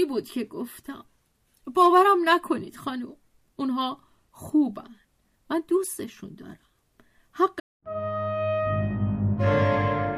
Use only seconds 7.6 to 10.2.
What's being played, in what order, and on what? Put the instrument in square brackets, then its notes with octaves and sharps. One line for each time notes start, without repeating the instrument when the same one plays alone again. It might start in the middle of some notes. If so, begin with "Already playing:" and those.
[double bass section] G#2 [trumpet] D#5
[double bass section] G#1 G2 A#2
[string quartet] D3 A#3 [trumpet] F4 [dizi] C#5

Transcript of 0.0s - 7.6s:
بود که گفتم؟ باورم نکنید خانم اونها خوبن. من دوستشون دارم. حق